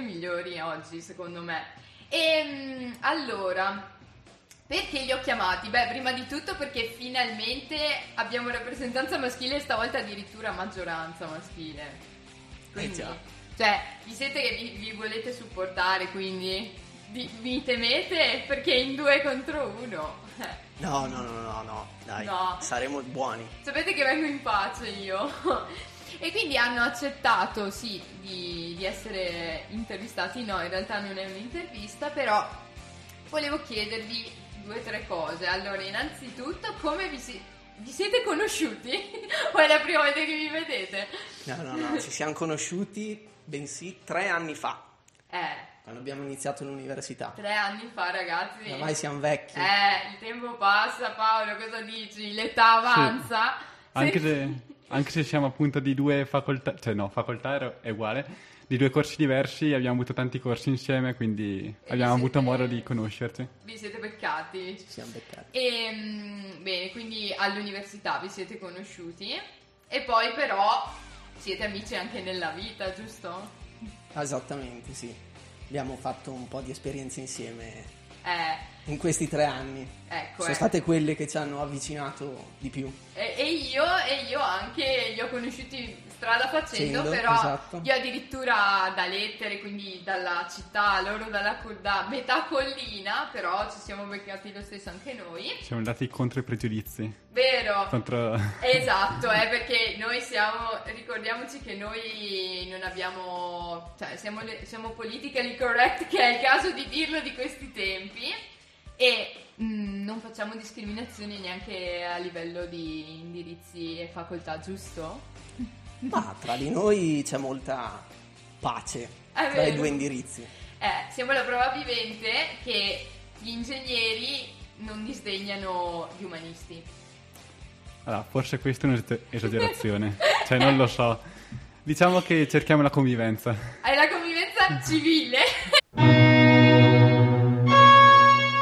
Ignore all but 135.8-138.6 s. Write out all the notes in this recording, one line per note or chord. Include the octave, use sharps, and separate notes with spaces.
B2 D#4
C#5 C#6